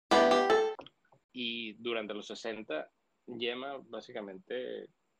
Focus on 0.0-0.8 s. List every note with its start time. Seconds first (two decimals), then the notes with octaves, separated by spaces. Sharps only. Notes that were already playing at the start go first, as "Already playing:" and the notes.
0.11 E3 B3 D4 G4
0.31 G4
0.50 A4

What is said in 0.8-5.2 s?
Y durante los 60, Yema básicamente